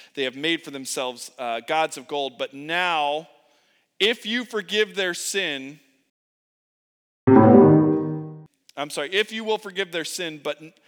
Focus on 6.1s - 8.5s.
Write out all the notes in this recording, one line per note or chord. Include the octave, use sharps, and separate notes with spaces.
C3
A2
B3
G3
D#3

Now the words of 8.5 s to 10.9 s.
I'm sorry, if you will forgive their sin, but,